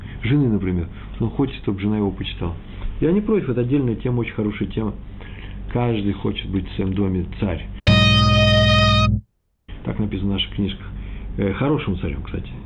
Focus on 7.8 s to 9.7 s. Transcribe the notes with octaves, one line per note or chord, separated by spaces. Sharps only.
B1 G#2 F#3 D#5